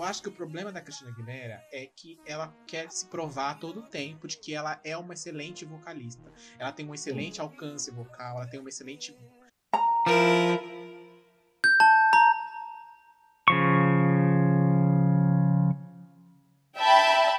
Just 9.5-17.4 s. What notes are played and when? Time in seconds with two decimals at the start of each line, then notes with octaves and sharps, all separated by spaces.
9.73 A#5
10.06 F3 E4 A#4
11.64 G6
11.80 A5
12.13 A#5
13.48 C#3 F3 C#6
16.78 E5 G5 A5 B5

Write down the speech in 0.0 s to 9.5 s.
acho que o problema da Cristina Aguilera é que ela quer se provar todo tempo de que ela é uma excelente vocalista. Ela tem um excelente alcance vocal, ela tem uma excelente